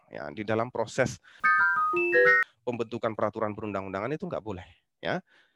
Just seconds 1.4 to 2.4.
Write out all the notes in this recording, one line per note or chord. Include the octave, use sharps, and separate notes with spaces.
D#6 G6 A6 C#7
B5 F6 G6
D#6
F4 E7
G4 B4 G#6 A#6
E6 F#6 A#6 C7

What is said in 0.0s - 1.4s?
Ya, di dalam proses